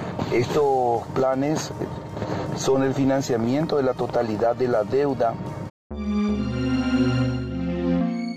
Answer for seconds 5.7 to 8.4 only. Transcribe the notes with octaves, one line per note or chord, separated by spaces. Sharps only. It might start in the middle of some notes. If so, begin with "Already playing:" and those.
D2 G#3 D6
D2 B2 C4 F6
F3 C4
A#3 C#7